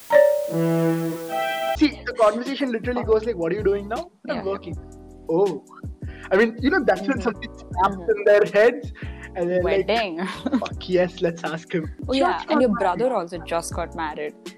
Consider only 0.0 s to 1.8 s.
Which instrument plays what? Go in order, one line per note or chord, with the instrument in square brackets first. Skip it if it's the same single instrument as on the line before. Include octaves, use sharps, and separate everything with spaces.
[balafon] C#5 D5 A#5
[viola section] E3
E5 G5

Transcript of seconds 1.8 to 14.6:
See, the conversation literally goes like, "What are you doing now?" I'm working. Oh, I mean, you know, that's when Mhm. something snaps in their heads, and they're Wedding. like, "Fuck yes, let's ask him." oh yeah, and your got brother married. also just got married,